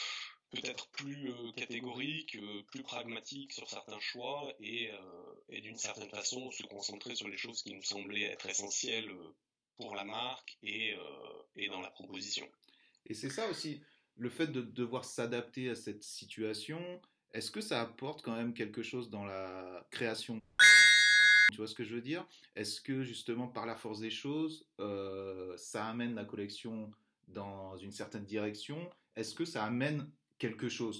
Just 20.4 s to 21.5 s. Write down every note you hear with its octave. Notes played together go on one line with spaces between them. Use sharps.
F#6 G#6 A#6 C7